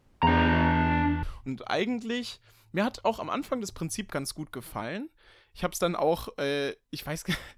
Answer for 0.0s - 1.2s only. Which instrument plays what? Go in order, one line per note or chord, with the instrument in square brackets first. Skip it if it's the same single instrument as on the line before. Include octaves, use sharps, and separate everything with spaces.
[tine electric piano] E2 [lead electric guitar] D4 A#5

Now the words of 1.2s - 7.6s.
Und eigentlich, mir hat auch am Anfang das Prinzip ganz gut gefallen. Ich habe es dann auch, äh, ich weiß,